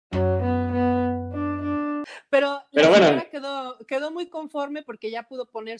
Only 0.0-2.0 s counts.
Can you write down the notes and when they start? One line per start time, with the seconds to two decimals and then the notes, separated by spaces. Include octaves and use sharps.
0.13 F#2 F#3
0.43 B3
0.72 B3
1.33 D4
1.63 D4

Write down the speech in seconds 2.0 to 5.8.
pero la bueno. señora quedó, quedó muy conforme porque ya pudo poner